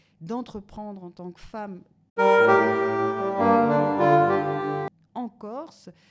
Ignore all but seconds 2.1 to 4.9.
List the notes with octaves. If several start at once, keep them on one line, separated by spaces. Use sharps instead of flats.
G3 A#4
A2
G4
A2
A2
A2
G3
G2 A#3
D3
D4
G3
D3 F4
G2
G4
D3
D3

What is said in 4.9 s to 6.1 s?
en Corse,